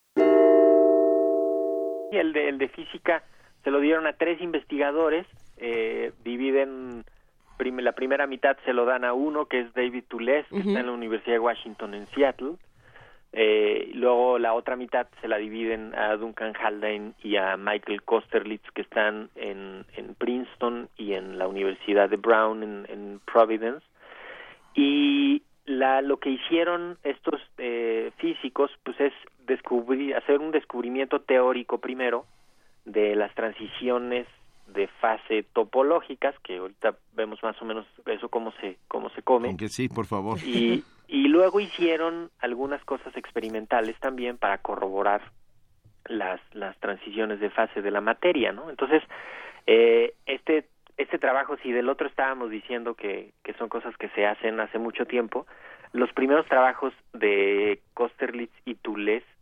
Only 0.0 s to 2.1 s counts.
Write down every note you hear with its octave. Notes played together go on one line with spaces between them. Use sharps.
D#4 F#4 G4 A#4 E5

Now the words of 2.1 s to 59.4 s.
El de, el de física se lo dieron a tres investigadores. Eh, dividen, prim- la primera mitad se lo dan a uno, que es David Toules, que está en la Universidad de Washington en Seattle. Eh, luego la otra mitad se la dividen a Duncan Haldane y a Michael Kosterlitz, que están en, en Princeton y en la Universidad de Brown en, en Providence. Y la, lo que hicieron estos eh, físicos, pues es descubrir, hacer un descubrimiento teórico primero de las transiciones de fase topológicas, que ahorita vemos más o menos eso cómo se, cómo se come. Aunque sí, por favor. Y, y luego hicieron algunas cosas experimentales también para corroborar las, las transiciones de fase de la materia, ¿no? Entonces, eh, este, este trabajo, si del otro estábamos diciendo que, que son cosas que se hacen hace mucho tiempo, los primeros trabajos de Kosterlitz y Toules